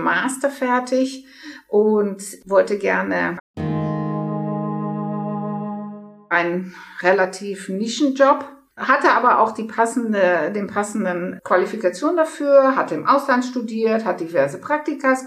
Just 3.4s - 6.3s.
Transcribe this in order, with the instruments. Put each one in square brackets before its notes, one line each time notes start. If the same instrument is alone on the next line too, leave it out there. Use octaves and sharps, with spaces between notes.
[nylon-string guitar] D#3 A3 F4 [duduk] G#3